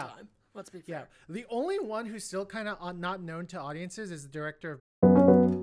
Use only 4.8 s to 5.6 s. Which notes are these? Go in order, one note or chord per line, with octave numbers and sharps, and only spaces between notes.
F#2 B3
C#4
F#3 B3